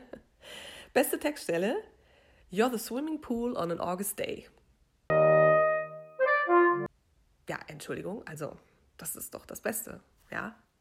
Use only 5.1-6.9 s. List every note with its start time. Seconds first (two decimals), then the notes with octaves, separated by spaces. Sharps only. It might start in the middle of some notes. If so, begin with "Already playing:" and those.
Already playing: D#2 D#3 G3 D#5
6.20 C5
6.26 D5
6.49 F4
6.71 D3 G3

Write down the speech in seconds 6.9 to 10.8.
Ja, Entschuldigung, also das ist doch das Beste. Ja,